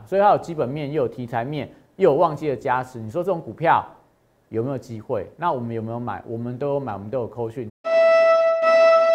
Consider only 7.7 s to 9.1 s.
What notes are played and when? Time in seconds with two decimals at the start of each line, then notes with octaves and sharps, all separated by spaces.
7.87 E5
8.64 E5